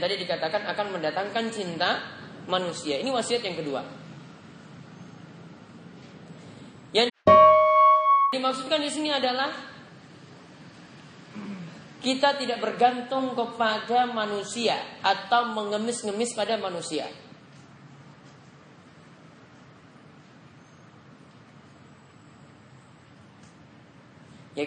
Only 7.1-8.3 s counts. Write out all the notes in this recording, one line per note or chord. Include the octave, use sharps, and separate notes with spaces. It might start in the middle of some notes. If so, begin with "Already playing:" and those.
D#5 C#6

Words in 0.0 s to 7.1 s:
tadi dikatakan akan mendatangkan cinta manusia. Ini wasiat yang kedua. Yang